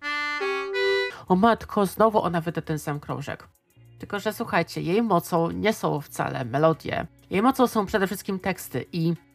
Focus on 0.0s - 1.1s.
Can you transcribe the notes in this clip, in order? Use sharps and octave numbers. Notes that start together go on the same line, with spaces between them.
D4
C#4 G4
B4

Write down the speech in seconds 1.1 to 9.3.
o matko, znowu ona wyda ten sam krążek. Tylko, że słuchajcie, jej mocą nie są wcale melodie. Jej mocą są przede wszystkim teksty i